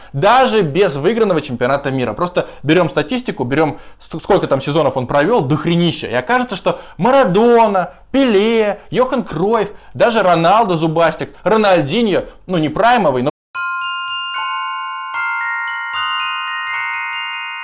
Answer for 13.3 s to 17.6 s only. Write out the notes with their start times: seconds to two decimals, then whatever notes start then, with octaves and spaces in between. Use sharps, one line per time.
13.55 C6 F6 D#7
13.81 F7
14.08 F7
14.34 A5 C6 F#6 C#7
15.14 A#5 C#6 F6 C7
15.41 A#6
15.68 F#7
15.94 C6 D#6 F#6 F7
16.03 F#7
16.11 F7
16.20 D#7
16.47 A#6
16.67 C7
16.73 A#5 C#6 F#6 C#7
16.94 D#7
17.13 F7
17.33 D#7